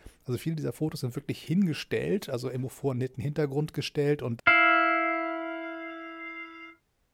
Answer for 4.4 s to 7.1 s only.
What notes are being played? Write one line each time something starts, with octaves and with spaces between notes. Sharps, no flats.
E4 F5